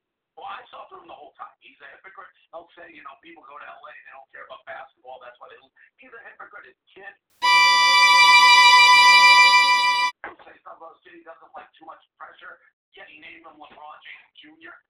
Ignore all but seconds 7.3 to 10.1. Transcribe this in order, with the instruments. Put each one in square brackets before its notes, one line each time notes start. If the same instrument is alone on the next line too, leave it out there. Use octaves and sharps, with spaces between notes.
[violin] B5 D6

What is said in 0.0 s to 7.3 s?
Well, I saw through him the whole time. He's a hypocrite. He'll say, you know, people go to LA, they don't care about basketball. That's why they. He's a hypocrite. His kid.